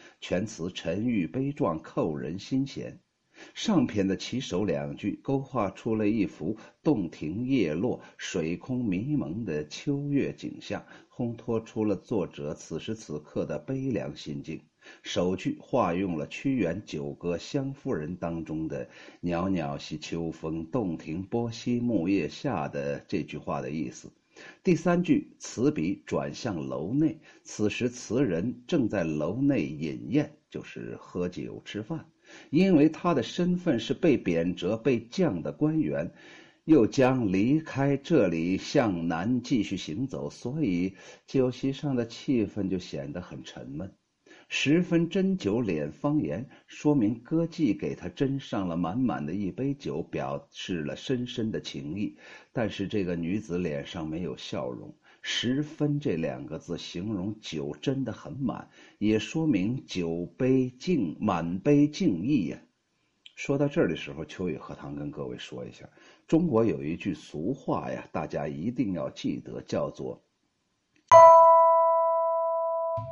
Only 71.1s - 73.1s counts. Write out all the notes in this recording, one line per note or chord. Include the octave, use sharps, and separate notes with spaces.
E5 B5